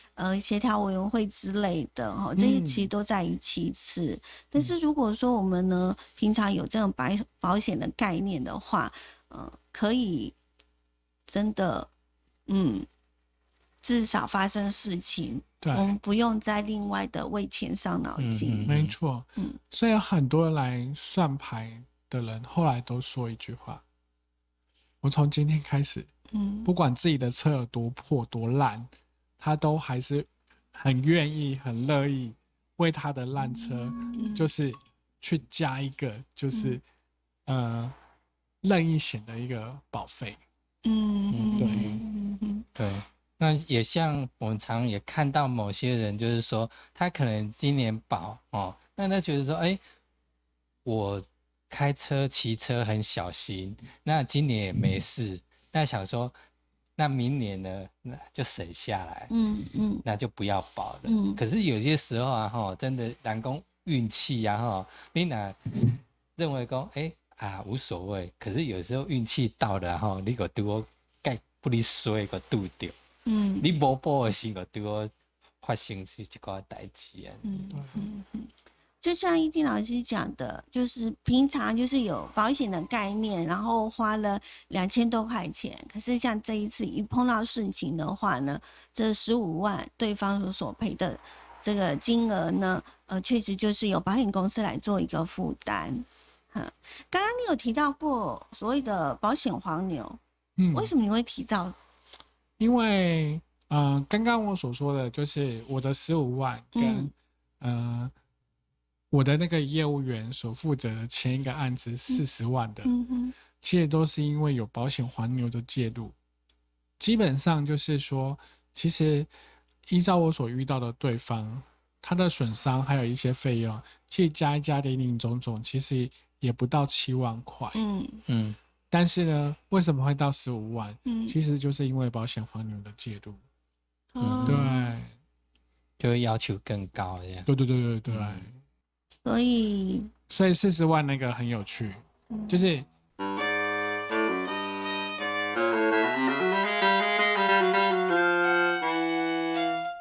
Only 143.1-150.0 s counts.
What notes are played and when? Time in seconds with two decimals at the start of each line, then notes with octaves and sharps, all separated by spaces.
143.19 G2
143.37 G#2 D5
144.10 A2 D5
144.29 F#2
144.46 G2 D#5
144.83 D#5
145.19 G#2 D5
145.56 A#2 C#5
145.73 A2
145.91 A2 E5
146.04 B2
146.15 C3
146.28 C#3 E5
146.41 F#3
146.52 G3
146.64 G#3 F5
146.82 G3
147.00 G#3
147.19 G#3
147.36 G3 F5
147.48 G3
147.61 F#3
147.73 G3
147.91 F#3
148.09 F3 F5
148.46 F#5
148.82 E3
149.54 F5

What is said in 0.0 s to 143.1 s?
呃协调委员会之类的哈，这些其实都在于其次。但是如果说我们呢，平常有这种保保险的概念的话，呃，可以真的，嗯，至少发生事情，对，我们不用再另外的为钱伤脑筋。没错，嗯，所以有很多来算牌的人后来都说一句话：我从今天开始，嗯，不管自己的车有多破多烂，他都还是很愿意、很乐意为他的烂车，嗯。就是去加一个，就是呃任意险的一个保费。嗯，对对，那也像我们常也看到某些人，就是说他可能今年保哦，那他觉得说，哎，我开车骑车很小心，那今年也没事，那想说，那明年呢，那就省下来，嗯嗯。那就不要保了。嗯。可是有些时候啊，哈，真的人工运气呀，哈，你哪认为讲，哎、啊无所谓，可是有时候运气到了哈，你个对我盖不离衰个拄掉，嗯。你无保的时个对我发生这这个代志啊。嗯嗯嗯，就像易静老师讲的，就是平常就是有保险的概念，然后花了两千多块钱，可是像这一次一碰到事情的话呢，这十五万对方所索赔的这个金额呢，呃，确实就是由保险公司来做一个负担。哈，刚刚你有提到过所谓的保险黄牛，嗯，为什么你会提到？因为呃，刚刚我所说的就是我的十五万跟、嗯呃我的那个业务员所负责的前一个案子四十万的，嗯嗯，其实都是因为有保险黄牛的介入。基本上就是说，其实依照我所遇到的对方，他的损伤还有一些费用，其实加一加零零总总，其实也不到七万块。嗯嗯，但是呢，为什么会到十五万？嗯，其实就是因为保险黄牛的介入。嗯对，就会要求更高这样。对对对对对。嗯所以所以四十万那个很有趣，嗯。就是